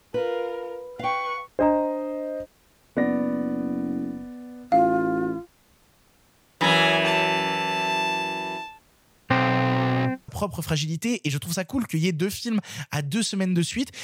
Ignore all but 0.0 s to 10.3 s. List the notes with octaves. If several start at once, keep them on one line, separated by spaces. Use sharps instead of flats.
F4 A#4 B4
B4 F5 G5 C#6
D4 C5 D#5 A#5
F#1 B3 D5 A#6
A1 F4 F5
F#2 E3 G#5
A5
B1 C4